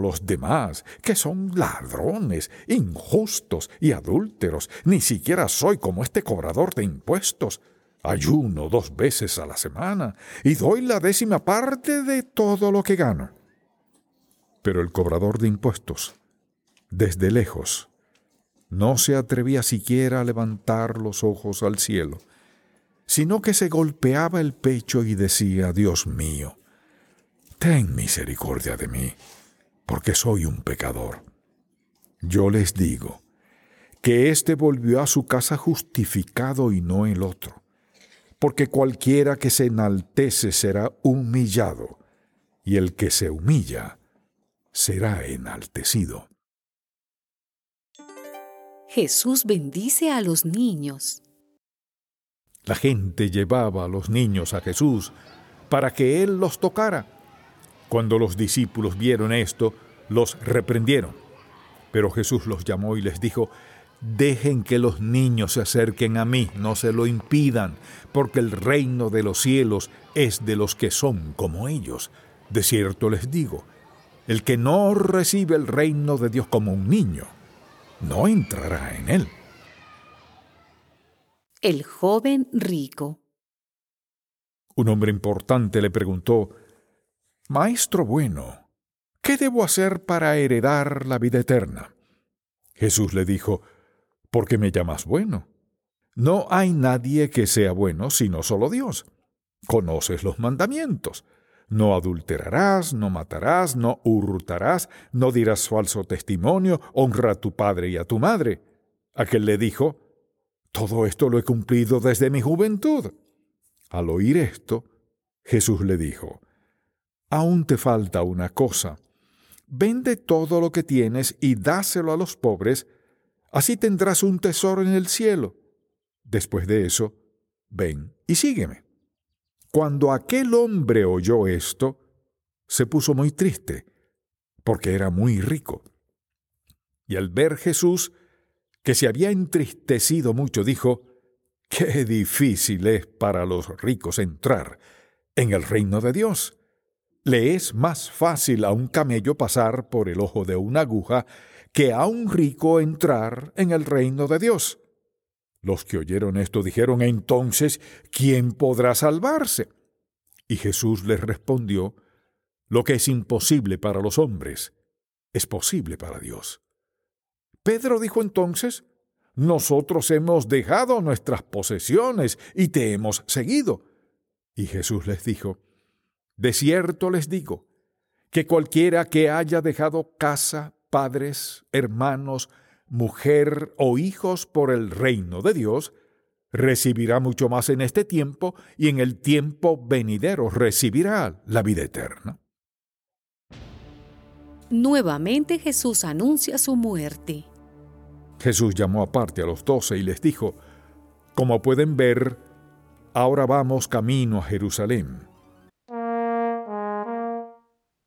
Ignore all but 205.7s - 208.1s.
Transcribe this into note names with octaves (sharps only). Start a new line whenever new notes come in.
A#3
G#3
A#3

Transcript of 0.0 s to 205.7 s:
los demás, que son ladrones, injustos y adúlteros, ni siquiera soy como este cobrador de impuestos. Ayuno dos veces a la semana y doy la décima parte de todo lo que gano. Pero el cobrador de impuestos, desde lejos, no se atrevía siquiera a levantar los ojos al cielo, sino que se golpeaba el pecho y decía, Dios mío, ten misericordia de mí, porque soy un pecador. Yo les digo que éste volvió a su casa justificado y no el otro, porque cualquiera que se enaltece será humillado, y el que se humilla será enaltecido. Jesús bendice a los niños. La gente llevaba a los niños a Jesús para que Él los tocara cuando los discípulos vieron esto, los reprendieron. Pero Jesús los llamó y les dijo, Dejen que los niños se acerquen a mí, no se lo impidan, porque el reino de los cielos es de los que son como ellos. De cierto les digo, el que no recibe el reino de Dios como un niño, no entrará en él. El joven rico. Un hombre importante le preguntó, Maestro bueno, ¿qué debo hacer para heredar la vida eterna? Jesús le dijo, ¿por qué me llamas bueno? No hay nadie que sea bueno sino solo Dios. Conoces los mandamientos. No adulterarás, no matarás, no hurtarás, no dirás falso testimonio, honra a tu padre y a tu madre. Aquel le dijo, Todo esto lo he cumplido desde mi juventud. Al oír esto, Jesús le dijo, aún te falta una cosa. Vende todo lo que tienes y dáselo a los pobres, así tendrás un tesoro en el cielo. Después de eso, ven y sígueme. Cuando aquel hombre oyó esto, se puso muy triste, porque era muy rico. Y al ver Jesús, que se había entristecido mucho, dijo, Qué difícil es para los ricos entrar en el reino de Dios. Le es más fácil a un camello pasar por el ojo de una aguja que a un rico entrar en el reino de Dios. Los que oyeron esto dijeron entonces, ¿quién podrá salvarse? Y Jesús les respondió, lo que es imposible para los hombres, es posible para Dios. Pedro dijo entonces, nosotros hemos dejado nuestras posesiones y te hemos seguido. Y Jesús les dijo, de cierto les digo, que cualquiera que haya dejado casa, padres, hermanos, mujer o hijos por el reino de Dios, recibirá mucho más en este tiempo y en el tiempo venidero recibirá la vida eterna. Nuevamente Jesús anuncia su muerte. Jesús llamó aparte a los doce y les dijo, Como pueden ver, ahora vamos camino a Jerusalén